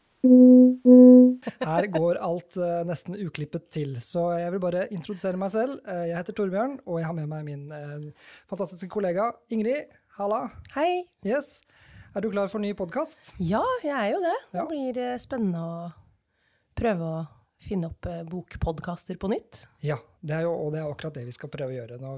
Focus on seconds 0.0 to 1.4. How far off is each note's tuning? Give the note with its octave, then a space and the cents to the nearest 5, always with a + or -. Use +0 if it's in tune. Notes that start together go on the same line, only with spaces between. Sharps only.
B3 +35
B3 +25